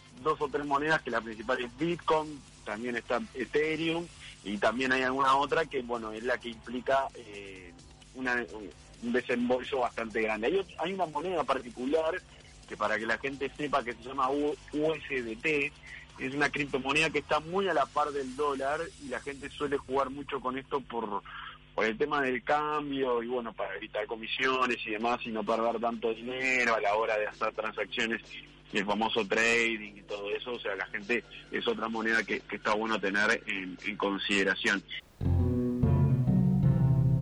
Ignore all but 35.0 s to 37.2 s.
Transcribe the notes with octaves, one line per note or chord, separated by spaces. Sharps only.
F1 F2
B2
F2 C#3 F3 A3
B2
D2 C#3 F#3
D#1 C3 E3